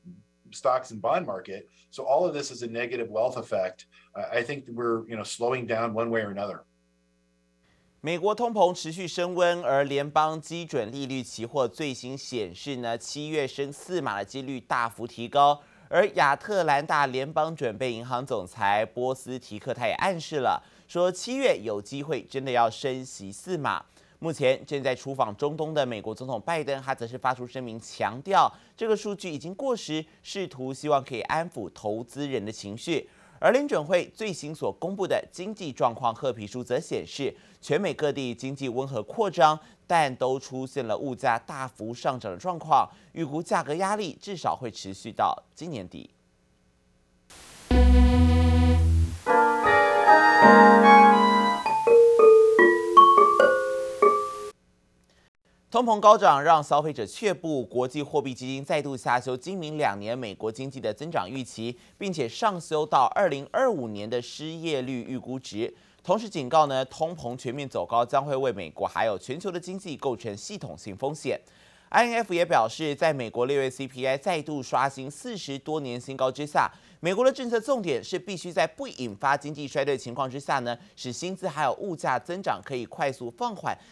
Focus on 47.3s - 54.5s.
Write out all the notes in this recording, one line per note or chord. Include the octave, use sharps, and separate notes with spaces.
C2 B3
E2
A#3 D4 B4
G#4 D5 D#6 A#6
D#4 G#4 G#5 A#5
G#3 A#3 C#4 F4 C5
G#5 C#6
B5
A5
A#4
A4
F4
C#6
G#4
C5
G#4